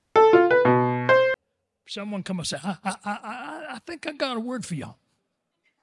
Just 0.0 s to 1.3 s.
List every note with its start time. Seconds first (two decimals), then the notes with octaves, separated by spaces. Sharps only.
0.16 A4
0.33 F4
0.51 B4
0.65 B2
1.09 C5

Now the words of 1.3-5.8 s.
someone come and say, I, I, I, I think I got a word for y'all.